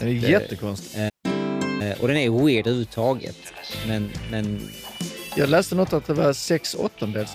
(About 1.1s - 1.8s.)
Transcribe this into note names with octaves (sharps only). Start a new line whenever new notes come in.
D3 G3 C4 E4
C5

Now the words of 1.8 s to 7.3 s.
eh, Och den är weird överhuvudtaget. Men, men Jag läste något att det var sex åttondels.